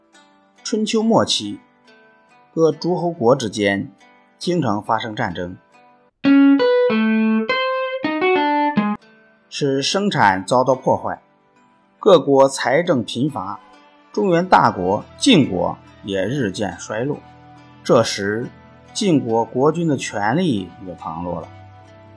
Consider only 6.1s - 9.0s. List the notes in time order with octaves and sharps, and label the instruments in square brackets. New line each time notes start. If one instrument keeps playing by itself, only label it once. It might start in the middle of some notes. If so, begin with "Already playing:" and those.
[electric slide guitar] C#4
B4
A3
C5
D#4
F#4
D4
G#3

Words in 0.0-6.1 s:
春秋末期，各诸侯国之间经常发生战争，